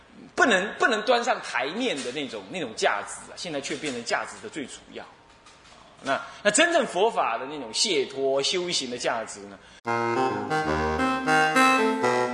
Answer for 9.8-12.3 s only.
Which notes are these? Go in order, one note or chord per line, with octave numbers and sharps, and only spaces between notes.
A#2
C3
G#2
D#3
D#2
C4
D#3
C4
A3
B2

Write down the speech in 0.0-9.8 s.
不能不能端上台面的那种那种价值啊，现在却变成价值的最主要。那那真正佛法的那种解脱修行的价值呢，